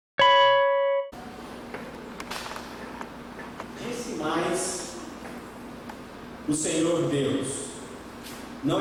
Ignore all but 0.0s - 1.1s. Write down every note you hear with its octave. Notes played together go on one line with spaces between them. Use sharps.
C#5 B5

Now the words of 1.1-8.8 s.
Disse mais o Senhor Deus: Não